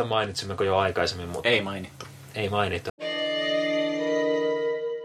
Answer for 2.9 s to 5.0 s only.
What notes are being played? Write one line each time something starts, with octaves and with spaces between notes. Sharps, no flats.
D3 E3 D4 D5 D#5 C7
A#4 B5